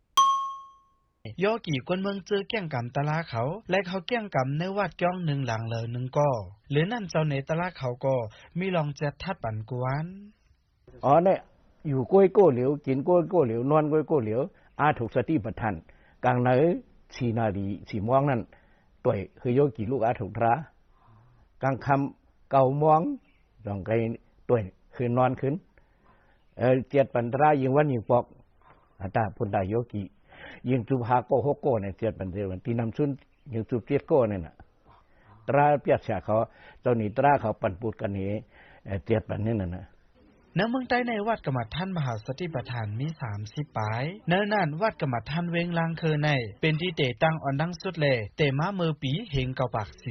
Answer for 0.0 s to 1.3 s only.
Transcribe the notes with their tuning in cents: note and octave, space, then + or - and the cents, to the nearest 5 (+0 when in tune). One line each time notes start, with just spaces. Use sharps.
C#6 -35